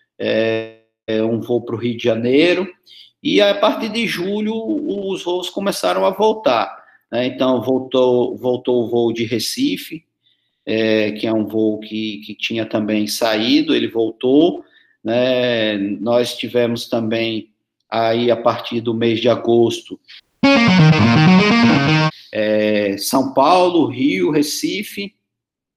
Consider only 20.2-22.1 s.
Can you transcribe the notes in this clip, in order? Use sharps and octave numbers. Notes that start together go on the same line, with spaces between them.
C#4
A#3
F#3
D#3
D#3
G#2
A#2
D#3
F#3
G#3
A#3
A#2
D#3
C#3
D#3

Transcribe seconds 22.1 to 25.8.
é, São Paulo, Rio, Recife,